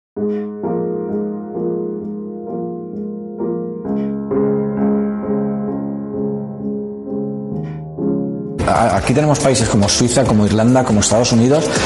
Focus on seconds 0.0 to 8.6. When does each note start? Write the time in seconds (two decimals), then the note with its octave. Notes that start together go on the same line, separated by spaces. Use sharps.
0.17 G#2
0.63 F3 A#3 F4 A#4
1.09 G#2
1.54 F3 A#3 F4 A#4
2.00 G#2
2.47 F3 A#3 F4 A#4
2.93 G#2
3.38 F3 A#3 F4 A#4
3.84 C#2
4.30 C#3 G#3 C4
4.77 C#2
5.22 C#3 G#3 C4
5.67 C#2
6.13 C#3 G#3 C4
6.59 C#2
7.06 C#3 G#3 C4
7.51 D#2
7.98 C#3 F3 G#3 C#4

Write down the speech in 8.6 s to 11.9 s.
Aquí tenemos países como Suiza, como Irlanda, como Estados Unidos